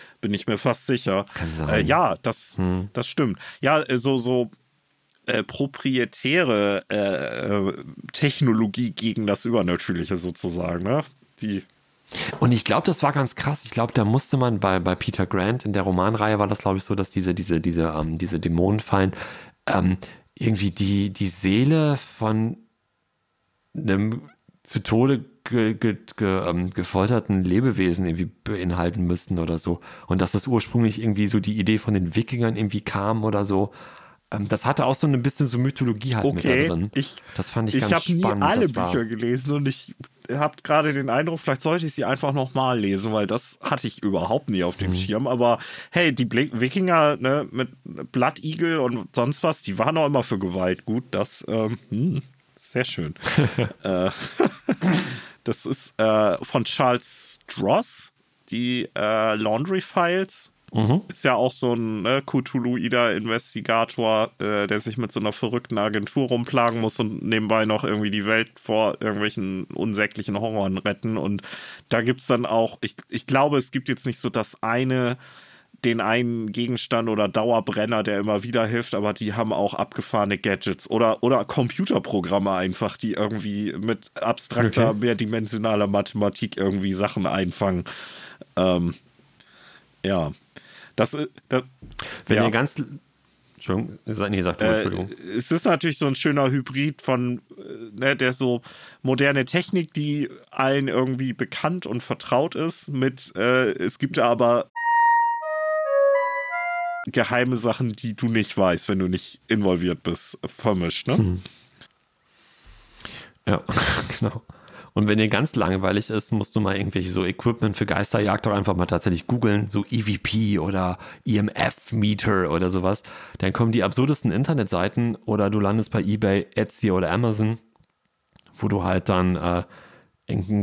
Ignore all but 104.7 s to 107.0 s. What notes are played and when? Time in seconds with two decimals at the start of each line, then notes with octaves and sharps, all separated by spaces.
104.76 A#5
105.42 D#5
105.85 C#5
106.14 B5
106.50 F5